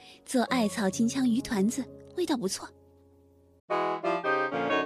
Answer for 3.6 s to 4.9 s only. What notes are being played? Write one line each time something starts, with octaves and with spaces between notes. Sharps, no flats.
E3 G#3 E4 F#4
F3 G3 E4 F4
C#3 D#4 G4 C5
A#2 D3 F3 C#4
F#2 D3 D#4 C#5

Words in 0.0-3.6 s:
做艾草金枪鱼团子味道不错。